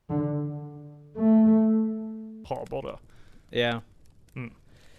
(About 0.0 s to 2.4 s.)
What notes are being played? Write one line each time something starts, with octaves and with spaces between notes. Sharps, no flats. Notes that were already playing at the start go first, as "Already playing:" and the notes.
D3
A3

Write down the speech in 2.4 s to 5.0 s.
Haber då. Ja. Mm.